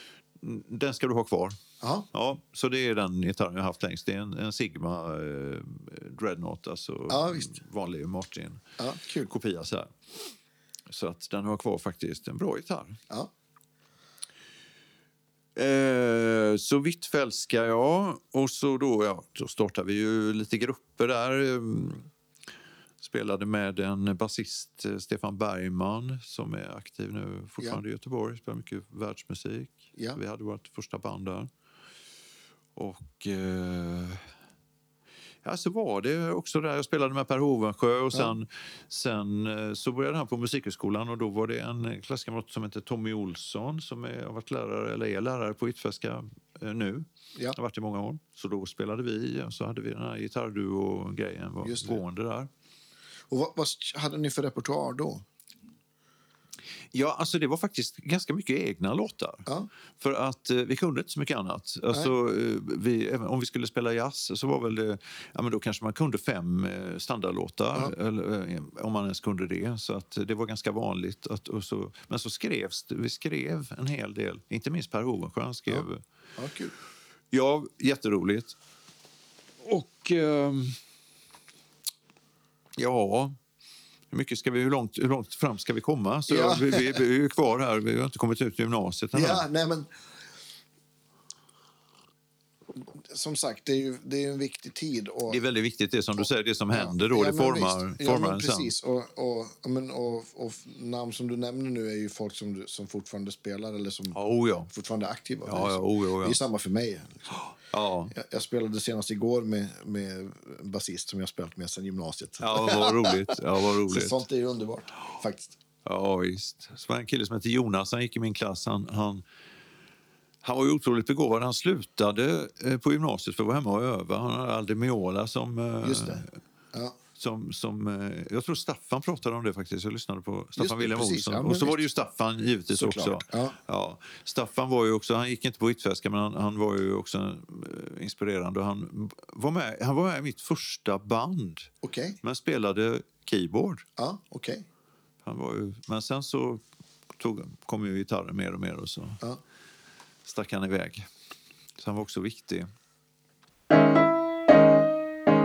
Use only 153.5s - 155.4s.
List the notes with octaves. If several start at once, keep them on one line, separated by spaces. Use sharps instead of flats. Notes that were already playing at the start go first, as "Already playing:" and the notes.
D#3 G#3 C#4 E5
E4 E5
D#3 G#3 C#4 D#4 D#5
D#3 G#3 C#4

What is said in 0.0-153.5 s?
Mm, Den ska du ha kvar. Ja. Ja, så det är den gitarren jag har haft längst. Det är en, en Sigma eh, Dreadnought, alltså Ja, vanlig Martin. Ja, kul. Kopia så här. Så att den har kvar faktiskt. En bra gitarr. Ja. Eh, så Hvitfeldtska, ja. Och så då, ja, då startade vi ju lite grupper där. Eh, Spelade med en basist, eh, Stefan Bergman, som är aktiv nu fortfarande i Göteborg. Spelar mycket världsmusik. Ja. Vi hade vårt första band där. Och... Eh, Ja, så var det också där. Jag spelade med Per Hovensjö och sen, sen eh, så började han på Musikhögskolan och då var det en klasskamrat som heter Tommy Olsson som är, har varit lärare, eller är lärare på Hvitfeldtska eh, nu. Ja. Har varit i många år. Så då spelade vi och så hade vi den här gitarrduo-grejen var gående där. Och vad, vad hade ni för repertoar då? Ja, alltså det var faktiskt ganska mycket egna låtar. Ja. För att eh, vi kunde inte så mycket annat. Alltså, eh, vi, även om vi skulle spela jazz så var väl det, ja men då kanske man kunde fem eh, standardlåtar. Eller, eh, om man ens kunde det. Så att det var ganska vanligt. Att, och så, men så skrevs det, vi skrev en hel del. Inte minst Per Hovensjö han skrev. Ja. Ja, kul. ja, jätteroligt. Och ehm, ja, hur, mycket ska vi, hur, långt, hur långt fram ska vi komma? Så Ja. vi, vi, vi är kvar här, vi har inte kommit ut i gymnasiet ännu. Ja, nej men... Som sagt, det är ju det är en viktig tid. Och, Det är väldigt viktigt det som du säger, det som händer då, Ja, det formar, visst. Ja, formar men en sen. precis. Och, och, ja, men, och, och namn som du nämner nu är ju folk som, som fortfarande spelar eller som Ja, oh ja. fortfarande är aktiva. Ja, ja, så- oh, ja, ja. Det är samma för mig. Liksom. Ja, Jag, jag spelade senast igår med, med en basist som jag spelat med sedan gymnasiet. ja vad roligt. Ja, vad Så roligt. sånt är ju underbart, faktiskt. Ja, visst. Så var en kille som hette Jonas, han gick i min klass. Han, han, han var ju otroligt begåvad. Han slutade eh, på gymnasiet för att vara hemma och öva. Han hade Aldemiola som... eh, Just det. Ja. Som, som, eh, jag tror Staffan pratade om det faktiskt. Jag lyssnade på Staffan det, William. Olsson. Ja, och så var det ju. Staffan givetvis Såklart, också. ja. Staffan var ju också, han gick inte på Hvitfeldtska men han, han var ju också inspirerande. Han, var med, han var med i mitt första band. Okej. Men spelade keyboard. Ja, okej. Han var ju, men sen så tog, kom ju gitarren mer och mer och så Ja. Stack han iväg. Så han var också viktig.